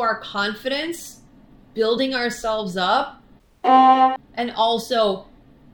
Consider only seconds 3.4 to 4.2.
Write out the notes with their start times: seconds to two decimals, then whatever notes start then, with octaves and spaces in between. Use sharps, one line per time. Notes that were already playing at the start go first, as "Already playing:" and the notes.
3.64 C4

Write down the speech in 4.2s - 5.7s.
and also